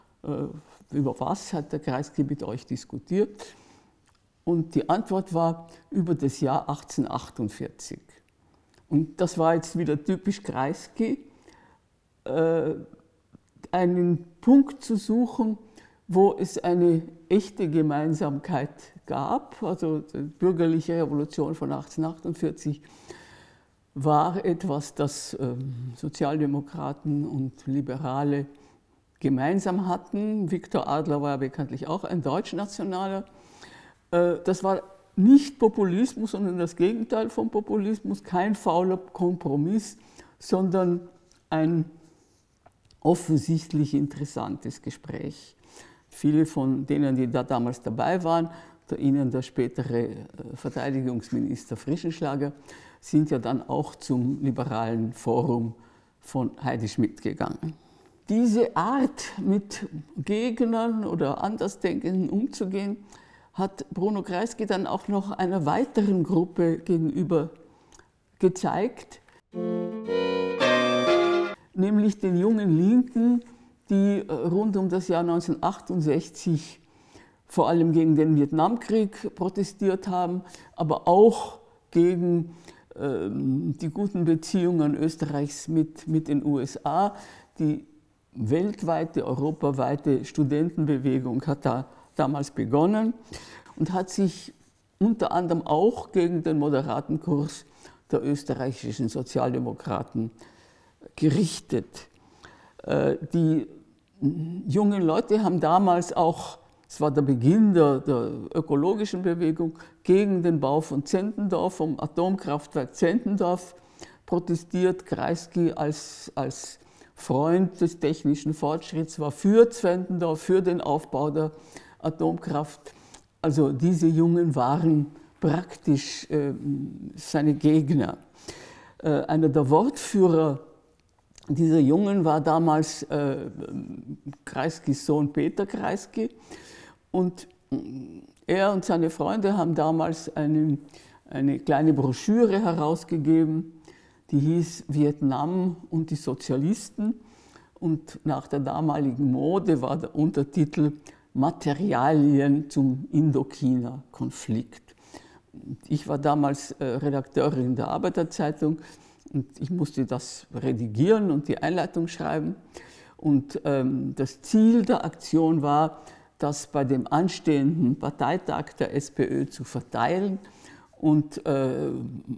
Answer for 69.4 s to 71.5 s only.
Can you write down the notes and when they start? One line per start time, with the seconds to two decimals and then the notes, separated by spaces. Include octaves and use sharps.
69.55 F3 A3
70.07 F#2 A#4 B4
70.60 B2 C#4 C5 D#5 D6
71.07 G3 F4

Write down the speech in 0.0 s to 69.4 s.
Äh, über was hat der Kreisky mit euch diskutiert? Und die Antwort war über das Jahr 1848. Und das war jetzt wieder typisch Kreisky, äh, einen Punkt zu suchen, wo es eine echte Gemeinsamkeit gab. Also die bürgerliche Revolution von 1848 war etwas, das ähm, Sozialdemokraten und Liberale gemeinsam hatten. Viktor Adler war ja bekanntlich auch ein Deutschnationaler. Äh, das war nicht Populismus, sondern das Gegenteil von Populismus, kein fauler Kompromiss, sondern ein offensichtlich interessantes Gespräch. Viele von denen, die da damals dabei waren, der Ihnen der spätere äh, Verteidigungsminister Frischenschlager, sind ja dann auch zum liberalen Forum von Heidi Schmidt gegangen. Diese Art, mit Gegnern oder Andersdenkenden umzugehen, hat Bruno Kreisky dann auch noch einer weiteren Gruppe gegenüber gezeigt,